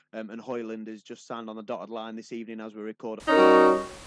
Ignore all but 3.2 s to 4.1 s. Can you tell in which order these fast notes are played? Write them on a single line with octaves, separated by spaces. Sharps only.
D#4 C#4 A#4 F#4 G3